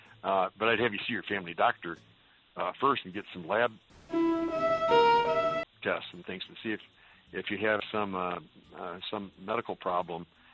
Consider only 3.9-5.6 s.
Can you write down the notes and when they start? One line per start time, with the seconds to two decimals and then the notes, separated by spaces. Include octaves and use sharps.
4.11 E4
4.52 E5
4.90 A#4
5.29 E5